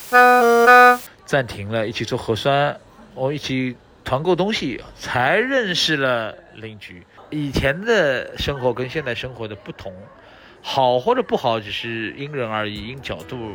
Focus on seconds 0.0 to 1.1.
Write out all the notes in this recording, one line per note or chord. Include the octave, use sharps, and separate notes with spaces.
B3
A#3
B3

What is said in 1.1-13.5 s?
暂停了，一起做核酸，我一起团购东西，才认识了邻居。以前的生活跟现在生活的不同。好或者不好，只是因人而异，因角度